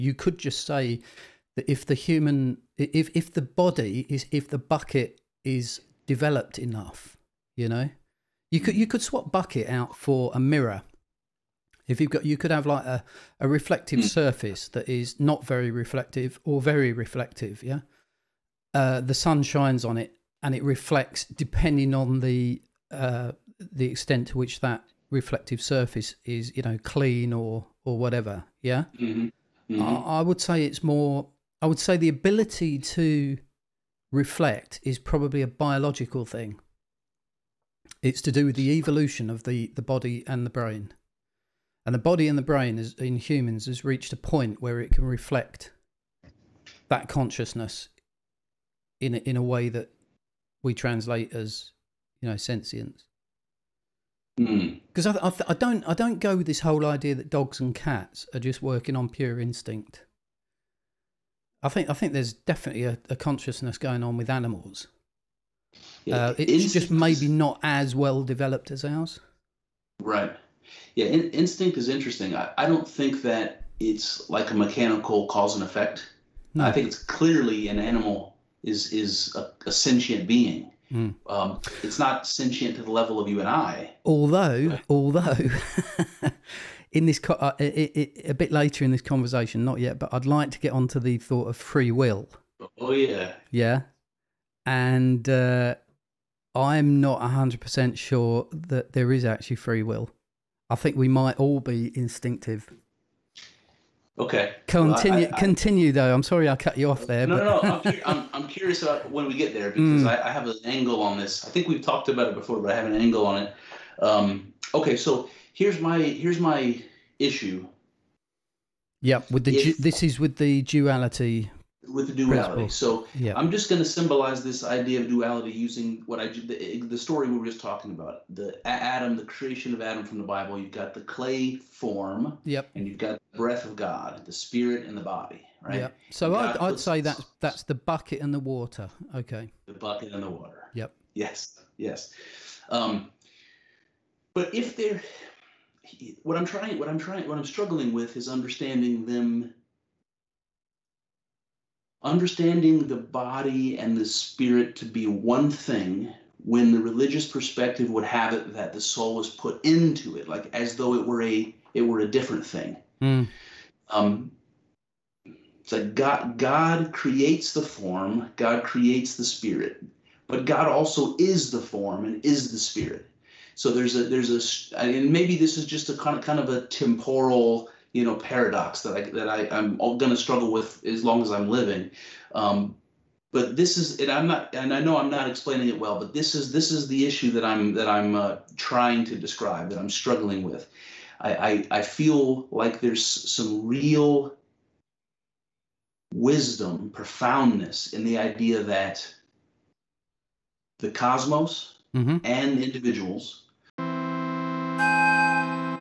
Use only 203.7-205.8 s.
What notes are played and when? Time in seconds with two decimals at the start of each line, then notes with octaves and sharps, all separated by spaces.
203.78 E3 C4
204.79 G#5 G6